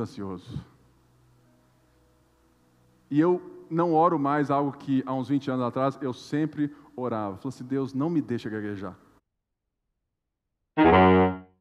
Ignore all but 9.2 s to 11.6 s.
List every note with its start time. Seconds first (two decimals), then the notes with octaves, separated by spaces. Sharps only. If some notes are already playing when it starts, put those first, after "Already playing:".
10.78 D#3
10.84 E2
10.91 F#2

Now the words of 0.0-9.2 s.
ansioso. E eu não oro mais algo que há uns 20 anos atrás eu sempre orava. Falei assim: Deus, não me deixa gaguejar.